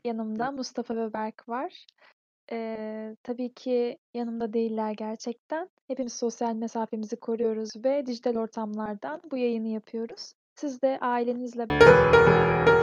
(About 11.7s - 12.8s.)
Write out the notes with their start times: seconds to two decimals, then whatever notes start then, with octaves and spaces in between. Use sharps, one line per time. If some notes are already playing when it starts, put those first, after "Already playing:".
Already playing: D2
11.81 A#4
11.87 E1 B4
12.13 A#4
12.26 E1
12.67 A#4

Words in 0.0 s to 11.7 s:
yanımda Mustafa ve Berk var. Eee, tabii ki yanımda değiller gerçekten. Hepimiz sosyal mesafemizi koruyoruz ve dijital ortamlardan bu yayını yapıyoruz. Siz de ailenizle